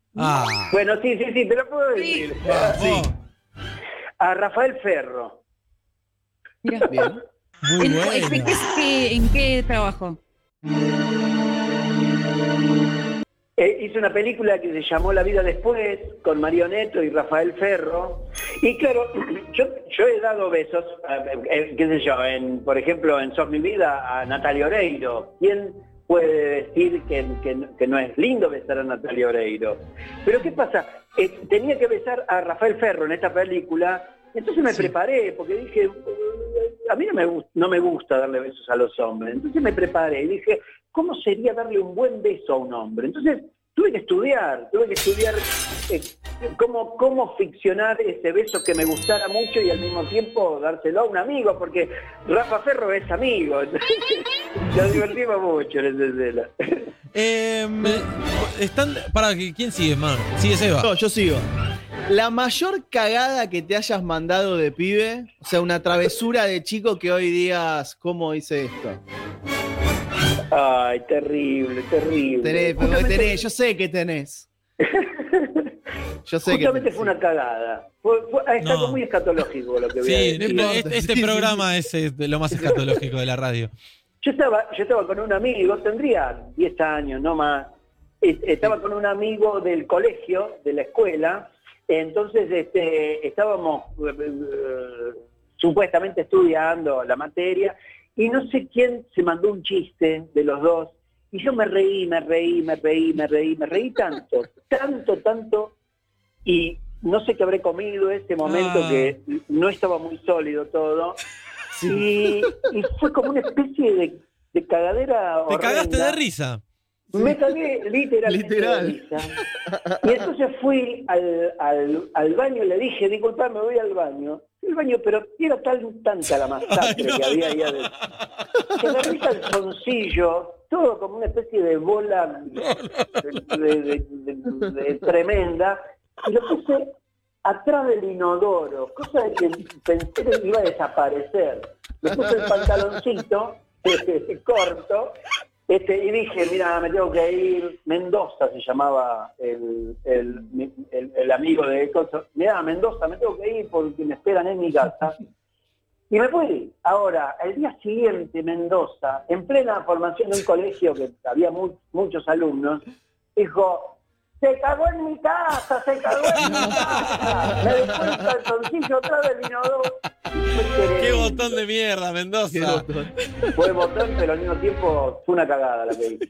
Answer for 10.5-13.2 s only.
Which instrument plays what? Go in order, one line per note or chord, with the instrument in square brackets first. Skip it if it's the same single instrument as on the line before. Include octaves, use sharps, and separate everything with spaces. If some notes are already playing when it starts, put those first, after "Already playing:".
[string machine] D#3 A3 D4 A#5 F#6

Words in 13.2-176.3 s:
Eh, hizo una película que se llamó La vida después, con Mario Neto y Rafael Ferro. Y claro, yo, yo he dado besos, eh, eh, qué sé yo, en, por ejemplo, en Sos mi vida a Natalia Oreiro. ¿Quién puede decir que, que- que no es lindo besar a Natalia Oreiro? Pero ¿qué pasa? Eh, tenía que besar a Rafael Ferro en esta película, entonces me preparé, porque dije, "Uh, a mí no me, no me gusta darle besos a los hombres. Entonces me preparé y dije, ¿cómo sería darle un buen beso a un hombre? Entonces tuve que estudiar, tuve que estudiar eh, cómo, cómo ficcionar ese beso que me gustara mucho y al mismo tiempo dárselo a un amigo, porque Rafa Ferro es amigo. Nos divertimos mucho en esa escena. Eh, están, para, ¿quién sigue, man? Sigue Seba. No, yo sigo. La mayor cagada que te hayas mandado de pibe, o sea, una travesura de chico que hoy digas, ¿cómo hice esto? Ay, terrible, terrible. Tenés, tenés, yo sé que tenés. Yo sé que Justamente fue una cagada. Fue, fue- es No. algo muy escatológico lo que voy a Sí, decir. este, este Sí, sí, programa es de lo más escatológico de la radio. Yo estaba, yo estaba con un amigo, tendría 10 años, no más. Es- Estaba con un amigo del colegio, de la escuela. Entonces este, estábamos eh, supuestamente estudiando la materia y no sé quién se mandó un chiste de los dos. Y yo me reí, me reí, me reí, me reí, me reí tanto, tanto, tanto. Y no sé qué habré comido ese momento Ah. que no estaba muy sólido todo. Y, y fue como una especie de, de cagadera. Te cagaste de risa. Me cagué literalmente Literal. de risa. Y entonces fui al, al, al baño y le dije, disculpa, me voy al baño. El baño, pero era tal, tanta la masacre que había ahí adentro. Que agarré el calzoncillo, todo como una especie de bola de, de- de- de- de tremenda, y lo puse atrás del inodoro, cosa de que pensé que iba a desaparecer. Me puse el pantaloncito corto este, y dije, mira, me tengo que ir. Mendoza se llamaba el, el, el- el amigo de Coso. Mira, Mendoza, me tengo que ir porque me esperan en mi casa. Y me fui. Ahora, el día siguiente, Mendoza, en plena formación de un colegio que había mu- muchos alumnos, dijo, se cagó en mi casa, se cagó en mi casa. Me dejó el calzoncillo atrás del inodoro. Qué botón de mierda, Mendoza. Fue botón, pero al mismo tiempo fue una cagada la que hice.